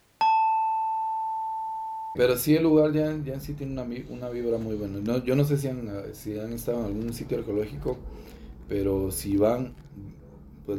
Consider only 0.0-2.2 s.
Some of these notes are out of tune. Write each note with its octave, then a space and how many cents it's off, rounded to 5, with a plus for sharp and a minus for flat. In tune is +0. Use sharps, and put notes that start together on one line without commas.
A5 +10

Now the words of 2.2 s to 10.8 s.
Pero sí el lugar ya, ya en sí tiene una, una vibra muy buena. No, yo no sé si han, si han estado en algún sitio arqueológico, pero si van, pues